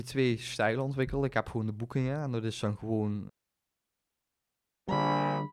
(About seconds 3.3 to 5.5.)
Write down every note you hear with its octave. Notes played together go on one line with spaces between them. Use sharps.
A#1 D3 G3 B5